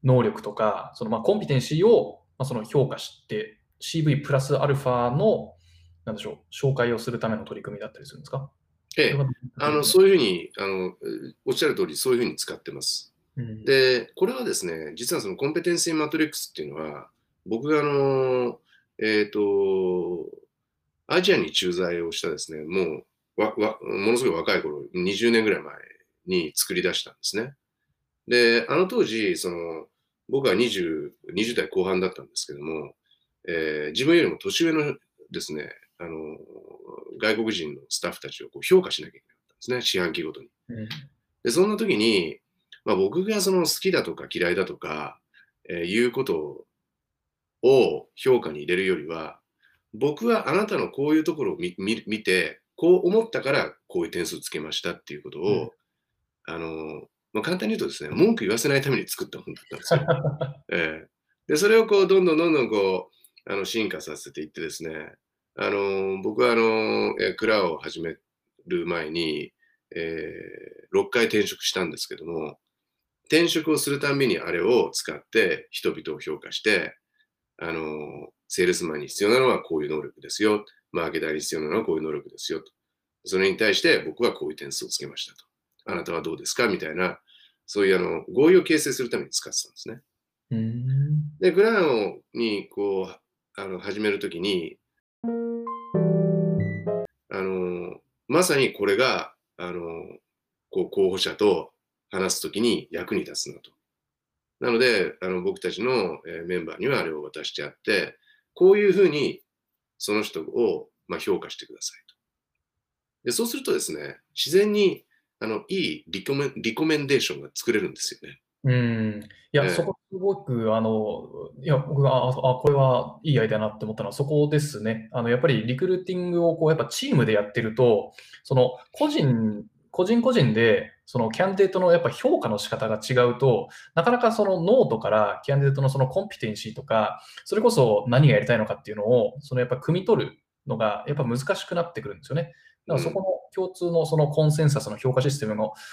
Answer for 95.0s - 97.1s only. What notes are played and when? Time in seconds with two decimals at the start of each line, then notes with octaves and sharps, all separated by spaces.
95.24 A#3 A#4
95.67 C6
95.94 E3 G3 F#4 G4 A4 D5
96.58 G#2 B6
96.86 F3 G#4 C5 D#5 E5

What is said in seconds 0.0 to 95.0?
能力とか、その、まあ、コンピテンシーを、まあ、その評価して、CV プラスアルファの、なんでしょう、紹介をするための取り組みだったりするんですか？ええ、あの、そういうふうに、あの、おっしゃる通り、そういうふうに使ってます。うんで、これはですね、実はそのコンペテンシーマトリックスっていうのは、僕があの、えっ、と、アジアに駐在をしたですね、も う、わ、わ、ものすごい若い頃、20年ぐらい前 に作り出したんですね。で、あの当時、その、僕は20、20代後半だったんですけども、えー自分よりも年上のですね、あの、外国人のスタッフたちをこう評価しなきゃいけなかったんですね、四半期ごとに。うんで、そんな時に、まあ、僕がその好きだとか嫌いだとか、えーいうことを評価に入れるよりは、僕はあなたのこういうところを見見見て、こう思ったからこういう点数つけましたっていうことを、うんあの、まあ、簡単に言うとですね、文句言わせないために作った本だったんですよ。ええで、それをこう、どんどんどんどんこう、あの、進化させていってですね、あの、僕はあの、えー蔵を始める前に、えー6回転職したんですけども、転職をするたんびにあれを使って人々を評価して、あの、セールスマンに必要なのはこういう能力ですよ。マーケターに必要なのはこういう能力ですよ。と。それに対して僕はこういう点数をつけましたと。あなたはどうですかみたいな、そういうあの、合意を形成するために使ってたんですね。うん。で、グランにこう、あの、始めるときに、